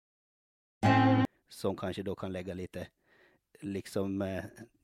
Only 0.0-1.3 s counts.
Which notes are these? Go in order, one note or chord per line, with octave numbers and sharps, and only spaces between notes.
A2 C4 C#4 E5